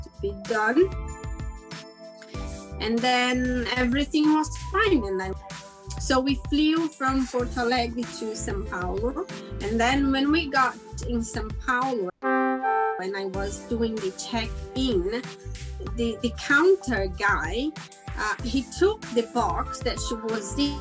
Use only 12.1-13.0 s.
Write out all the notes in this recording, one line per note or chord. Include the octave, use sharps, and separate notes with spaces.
C4 G4
A4 G5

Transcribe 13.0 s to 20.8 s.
and I was doing the check-in the the counter guy uh, he took the box that she was